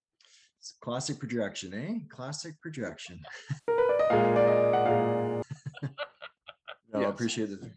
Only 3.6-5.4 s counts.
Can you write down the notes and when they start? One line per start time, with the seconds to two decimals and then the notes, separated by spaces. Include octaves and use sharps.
3.68 A#4
3.78 B4
3.89 D5
3.99 D#5
4.10 A#2 G#3 F5
4.36 D5
4.47 D#5
4.73 F#5
4.85 A#2 G#3 F5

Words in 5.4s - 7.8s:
no, I appreciate it.